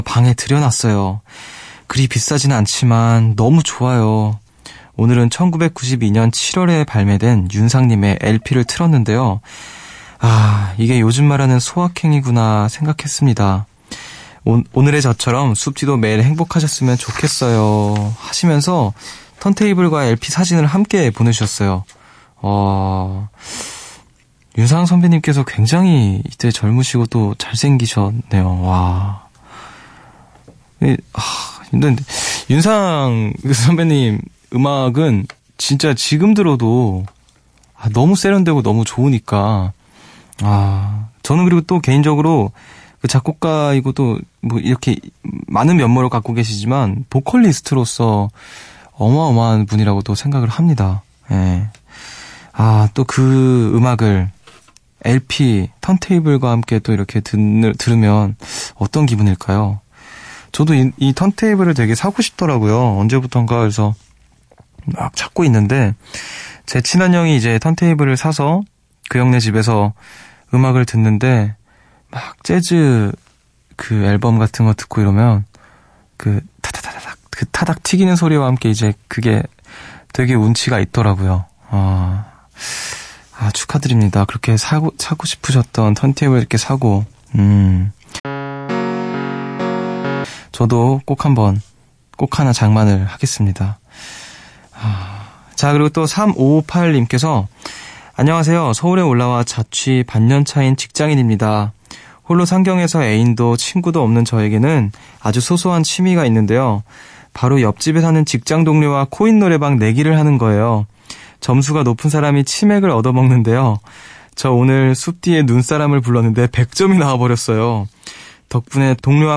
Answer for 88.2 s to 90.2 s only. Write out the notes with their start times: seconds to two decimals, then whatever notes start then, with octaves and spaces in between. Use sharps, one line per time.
88.25 C#3
88.69 F#3 A#3
89.14 C#3
89.59 F#3 A#3
90.04 C#3